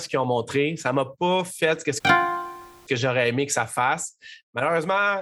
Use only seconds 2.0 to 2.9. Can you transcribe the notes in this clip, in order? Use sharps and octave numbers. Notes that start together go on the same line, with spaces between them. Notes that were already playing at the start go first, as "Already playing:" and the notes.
F4 F#5 G5